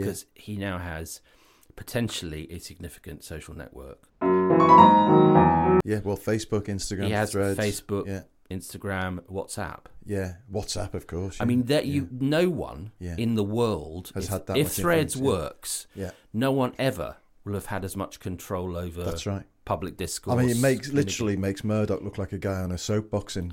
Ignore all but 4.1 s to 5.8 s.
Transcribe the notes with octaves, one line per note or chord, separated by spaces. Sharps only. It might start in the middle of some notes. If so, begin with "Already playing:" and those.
F#2
E3
C#6
B5
G#2 A#5
D#3 F#3
E2
F#3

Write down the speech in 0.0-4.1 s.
because he now has potentially a significant social network.